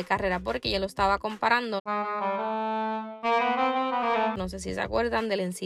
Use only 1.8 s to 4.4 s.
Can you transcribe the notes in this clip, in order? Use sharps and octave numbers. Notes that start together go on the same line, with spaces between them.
G#3
G#3
G3
A3
A#3
B3
C4
C4
B3
A#3
A3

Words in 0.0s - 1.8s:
carrera, porque yo lo estaba comparando,